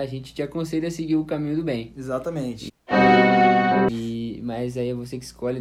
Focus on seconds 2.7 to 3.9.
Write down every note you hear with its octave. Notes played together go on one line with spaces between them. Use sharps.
B2 G3 C4 D#4 F#4
F#4
B2 G3 C4 D#4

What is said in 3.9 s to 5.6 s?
E mas aí é você que escolhe.